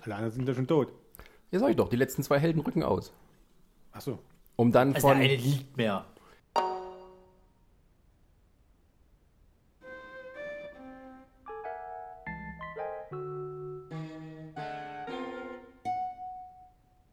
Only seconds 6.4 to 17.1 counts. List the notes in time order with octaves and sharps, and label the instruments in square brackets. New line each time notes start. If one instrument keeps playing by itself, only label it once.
[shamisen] F#3 A#5
[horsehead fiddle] C5
D5
C4
[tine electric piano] A4 G#5 D6
A#4 E5 F#5 G#5
C2 E3 G#3 A5 A6 C7
D#5 C6 B6
A4 A#4 C5 D#5 G5 G#5
D3 F#4 E6
[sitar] D#3
[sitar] D3 G#3 A3 [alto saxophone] F#5
[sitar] B3 C4 F4 [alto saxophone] A#4
[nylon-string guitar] F#5